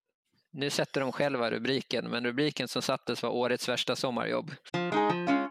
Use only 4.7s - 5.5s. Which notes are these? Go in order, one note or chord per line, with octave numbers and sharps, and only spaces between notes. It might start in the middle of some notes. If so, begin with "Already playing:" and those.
F3
G#3 D#4 G#4
F3
G#3 C#4 F4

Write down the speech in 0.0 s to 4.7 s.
Nu sätter de själva rubriken, men rubriken som sattes var årets värsta sommarjobb.